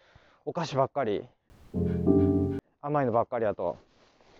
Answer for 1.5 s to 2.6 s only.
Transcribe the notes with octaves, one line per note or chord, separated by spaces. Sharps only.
F2 C3 F3 G#3
F#1 F#2 D3 G4
C#3